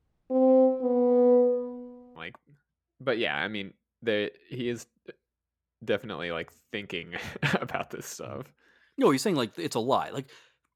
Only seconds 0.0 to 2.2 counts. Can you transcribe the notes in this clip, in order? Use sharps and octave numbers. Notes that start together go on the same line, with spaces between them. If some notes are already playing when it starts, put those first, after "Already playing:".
C4
B3